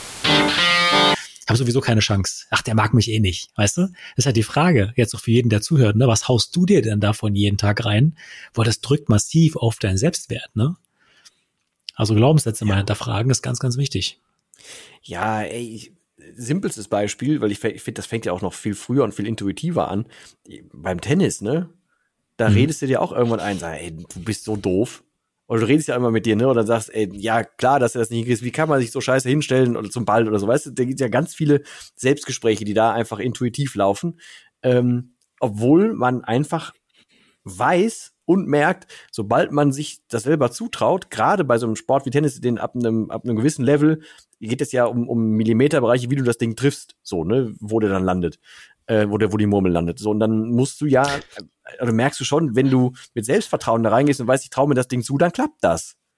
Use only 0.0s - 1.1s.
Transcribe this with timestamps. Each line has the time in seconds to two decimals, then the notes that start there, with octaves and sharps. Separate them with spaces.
0.25 D#2 D3 D#3 G3 D4
0.59 F3
0.92 D3 G3 D4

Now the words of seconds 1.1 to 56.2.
Ich habe sowieso keine Chance. Ach, der mag mich eh nicht, weißt du? Das ist halt die Frage, jetzt auch für jeden, der zuhört, ne? Was haust du dir denn davon jeden Tag rein? Weil das drückt massiv auf deinen Selbstwert, ne? Also Glaubenssätze ja. mal hinterfragen ist ganz, ganz wichtig. Ja, ey, simpelstes Beispiel, weil ich, ich finde, das fängt ja auch noch viel früher und viel intuitiver an. Beim Tennis, ne? Da mhm. redest du dir auch irgendwann ein, sag, ey, du bist so doof. Oder du redest ja immer mit dir, ne? Oder sagst, ey, ja, klar, dass er das nicht hinkriegt. Wie kann man sich so scheiße hinstellen oder zum Ball oder so? Weißt du, da gibt ja ganz viele Selbstgespräche, die da einfach intuitiv laufen. Ähm, obwohl man einfach weiß und merkt, sobald man sich das selber zutraut, gerade bei so einem Sport wie Tennis, den ab einem, ab einem gewissen Level geht es ja um, um Millimeterbereiche, wie du das Ding triffst, so, ne, wo der dann landet, äh, wo der, wo die Murmel landet. So, und dann musst du ja, also merkst du schon, wenn du mit Selbstvertrauen da reingehst und weißt, ich traue mir das Ding zu, dann klappt das.